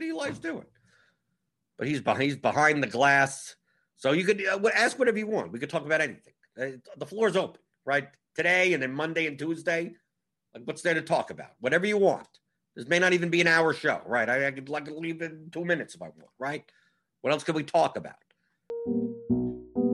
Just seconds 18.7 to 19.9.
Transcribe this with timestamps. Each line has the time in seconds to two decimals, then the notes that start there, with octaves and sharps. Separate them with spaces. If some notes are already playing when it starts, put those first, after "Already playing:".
Already playing: A#4
18.85 A#2 G3 B3
19.30 B1
19.75 A#2 G3 B3